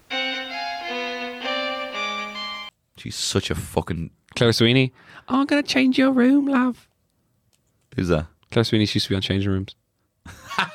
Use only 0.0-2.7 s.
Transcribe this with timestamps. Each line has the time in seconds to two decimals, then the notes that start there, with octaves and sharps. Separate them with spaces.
0.10 C4 F#5
0.50 F5 G#5
0.83 B3 F4
1.40 C4 D5
1.92 G#3 D6
2.35 C6